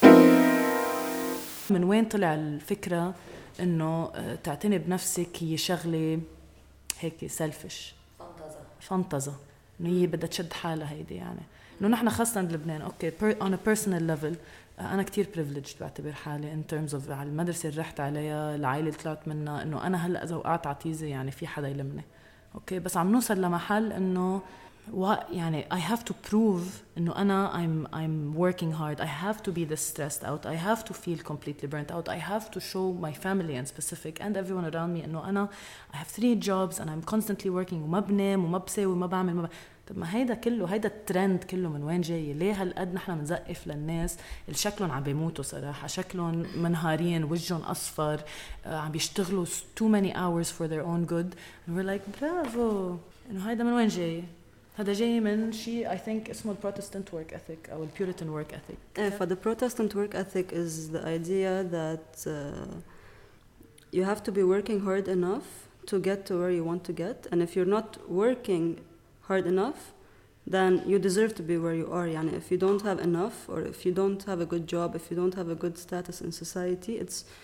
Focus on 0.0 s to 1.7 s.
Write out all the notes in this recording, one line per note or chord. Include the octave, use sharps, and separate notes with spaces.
F3 B3 C4 D#4 A#4 E5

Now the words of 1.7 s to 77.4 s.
من وين طلع الفكرة إنه آه، تعتني بنفسك هي شغلة هيك selfish فانتزا فانتزا إنه هي بدها تشد حالها هيدي يعني. إنه نحن خاصة بلبنان okay on a personal level أنا كتير privileged بعتبر حالي in terms of على المدرسة اللي رحت عليها العائلة اللي طلعت منها إنه أنا هلأ إذا وقعت عتيزة يعني في حدا يلمني. أوكي؟ بس عم نوصل لمحل إنه و يعني I have to prove إنه أنا I'm I'm working hard. I have to be this stressed out. I have to feel completely burnt out. I have to show my family and specific and everyone around me إنه أنا I have three jobs and I'm constantly working وما بنام وما بساوي وما بعمل. ما ب... طب ما هيدا كله هيدا الترند كله من وين جاي ليه هالقد نحن بنزقف للناس اللي شكلهم عم بيموتوا صراحة شكلهم منهارين وجههم اصفر آه، عم بيشتغلوا too many hours for their own good and we're like برافو انه هيدا من وين جاي هذا جاي من شيء I think اسمه البروتستانت work ethic أو البيوريتان work ethic. Uh, for the Protestant work ethic is the idea that uh, you have to be working hard enough to get to where you want to get and if you're not working hard enough then you deserve to be where you are يعني if you don't have enough or if you don't have a good job if you don't have a good status in society it's